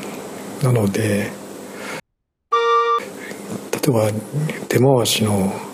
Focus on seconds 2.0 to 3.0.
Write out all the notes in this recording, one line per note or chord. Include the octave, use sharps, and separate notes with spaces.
A#4 D6